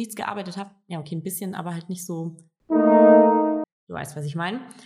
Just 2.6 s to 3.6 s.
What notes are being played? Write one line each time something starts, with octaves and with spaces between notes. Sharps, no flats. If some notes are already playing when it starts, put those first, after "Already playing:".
A3 A#3 D#4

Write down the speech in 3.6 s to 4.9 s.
du weißt, was ich meine.